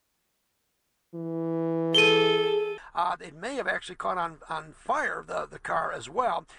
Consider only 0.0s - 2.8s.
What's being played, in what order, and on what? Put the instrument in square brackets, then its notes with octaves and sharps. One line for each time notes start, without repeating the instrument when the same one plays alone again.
[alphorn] E3
[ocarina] G#4 [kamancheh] A4 [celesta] D#7 G7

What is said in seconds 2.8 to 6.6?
Uh, it may have actually caught on, on fire, the, the car as well.